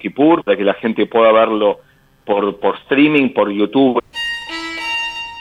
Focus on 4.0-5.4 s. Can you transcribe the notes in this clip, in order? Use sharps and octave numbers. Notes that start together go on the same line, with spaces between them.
A#5
E4
A#5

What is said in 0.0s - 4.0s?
Kippur para que la gente pueda verlo por, por streaming, por YouTube